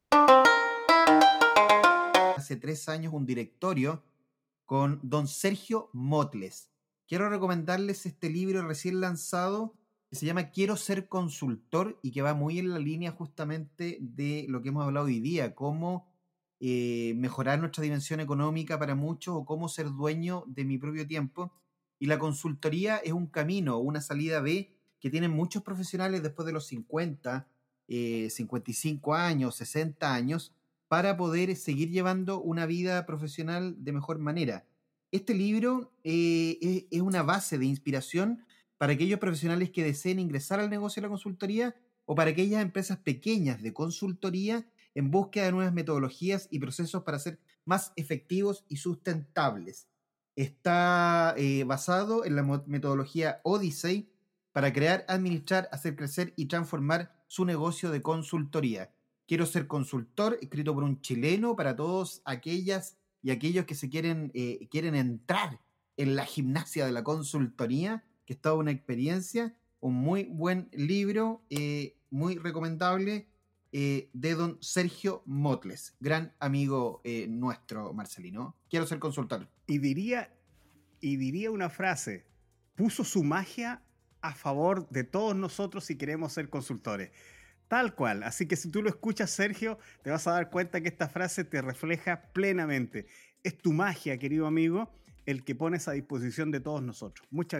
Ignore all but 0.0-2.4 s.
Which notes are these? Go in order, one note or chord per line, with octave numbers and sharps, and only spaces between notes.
D4
C4
A#4
E4
D#3
G5
A#4
G#3
G#3
F4
F#3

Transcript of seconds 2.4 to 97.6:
hace tres años un directorio con don Sergio Motles. Quiero recomendarles este libro recién lanzado que se llama Quiero ser consultor y que va muy en la línea justamente de lo que hemos hablado hoy día, cómo eh, mejorar nuestra dimensión económica para muchos o cómo ser dueño de mi propio tiempo. Y la consultoría es un camino, una salida B que tienen muchos profesionales después de los 50, 55 eh, años, 60 años, para poder seguir llevando una vida profesional de mejor manera. Este libro eh, es una base de inspiración para aquellos profesionales que deseen ingresar al negocio de la consultoría o para aquellas empresas pequeñas de consultoría en búsqueda de nuevas metodologías y procesos para ser más efectivos y sustentables. Está eh, basado en la metodología Odyssey para crear, administrar, hacer crecer y transformar su negocio de consultoría. Quiero ser consultor, escrito por un chileno para todos aquellas y aquellos que se quieren, eh, quieren entrar en la gimnasia de la consultoría, que es toda una experiencia, un muy buen libro, eh, muy recomendable eh, de don Sergio Motles, gran amigo nuestro, Marcelino. Quiero ser consultor. Y diría, y diría una frase, puso su magia a favor de todos nosotros si queremos ser consultores. Tal cual. Así que si tú lo escuchas, Sergio, te vas a dar cuenta que esta frase te refleja plenamente. Es tu magia, querido amigo, el que pones a disposición de todos nosotros. Muchas